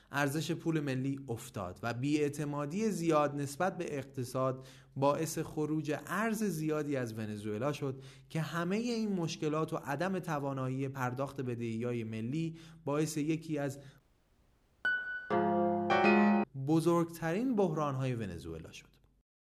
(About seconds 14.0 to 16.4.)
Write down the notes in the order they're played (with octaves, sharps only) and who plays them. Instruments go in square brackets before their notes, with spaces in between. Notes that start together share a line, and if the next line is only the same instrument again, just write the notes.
[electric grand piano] F#6
[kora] G#2 F3
[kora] F#3 D5 E5 [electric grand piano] F#4 G5
[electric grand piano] G#3 F4 D#7